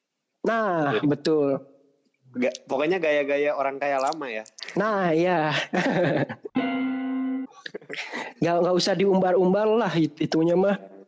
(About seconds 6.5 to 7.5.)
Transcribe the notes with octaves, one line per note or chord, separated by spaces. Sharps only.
C4 B4 F5